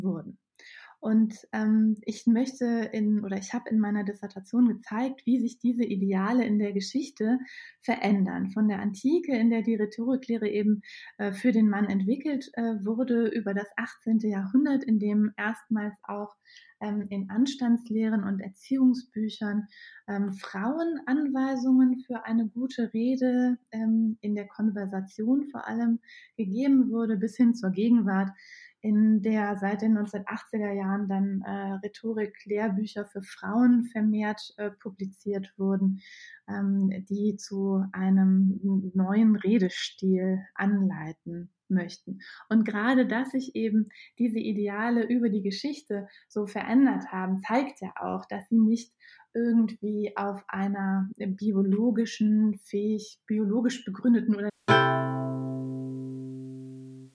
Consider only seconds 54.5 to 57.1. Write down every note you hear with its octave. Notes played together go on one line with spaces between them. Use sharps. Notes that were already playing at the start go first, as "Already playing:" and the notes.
C3 E4 A4 G5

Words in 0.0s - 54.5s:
wurden. Und ähm, ich möchte in oder ich habe in meiner Dissertation gezeigt, wie sich diese Ideale in der Geschichte verändern. Von der Antike, in der die Rhetoriklehre eben äh, für den Mann entwickelt äh, wurde, über das 18. Jahrhundert, in dem erstmals auch ähm, in Anstandslehren und Erziehungsbüchern ähm, Frauenanweisungen für eine gute Rede ähm, in der Konversation vor allem gegeben wurde, bis hin zur Gegenwart in der seit den 1980er Jahren dann äh, Rhetorik-Lehrbücher für Frauen vermehrt äh, publiziert wurden, ähm, die zu einem neuen Redestil anleiten möchten. Und gerade, dass sich eben diese Ideale über die Geschichte so verändert haben, zeigt ja auch, dass sie nicht irgendwie auf einer biologischen, fähig, biologisch begründeten oder